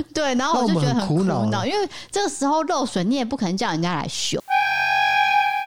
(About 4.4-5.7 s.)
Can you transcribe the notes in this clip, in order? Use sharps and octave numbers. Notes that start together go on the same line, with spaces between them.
G5 G#5